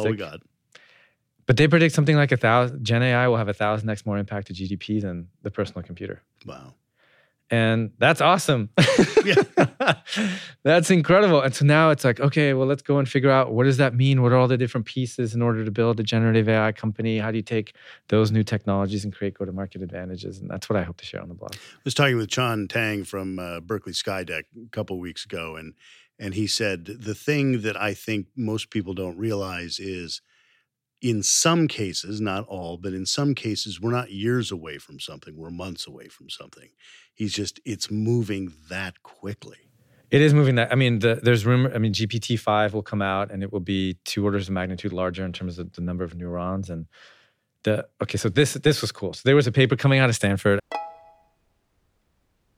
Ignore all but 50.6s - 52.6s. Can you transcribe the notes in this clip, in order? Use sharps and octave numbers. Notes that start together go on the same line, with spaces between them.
E5 G#5